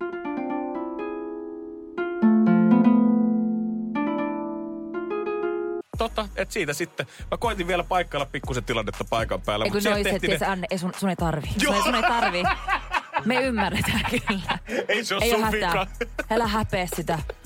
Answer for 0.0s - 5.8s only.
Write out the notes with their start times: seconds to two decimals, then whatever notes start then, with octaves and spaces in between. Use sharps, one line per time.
0.01 F4
0.12 F4
0.25 D4
0.37 C4
0.50 D4
0.75 E4
0.99 G#4
1.98 F4
2.22 A3
2.46 F3
2.71 B3
2.84 B3
3.95 D4
4.07 E4
4.18 D4
4.94 F4
5.10 G#4
5.26 G#4
5.42 F4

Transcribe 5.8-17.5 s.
totta. Että siitä sitten. Mä koitin vielä paikkailla pikkusen tilannetta paikan päällä. Ei kun mut sieltä noi tehtiin ne- Anne, ei sun, sun ei tarvi. Sun Joo. ei, sun ei tarvi. Me ymmärretään kyllä. Ei se ole ei sun vika. Älä häpeä sitä.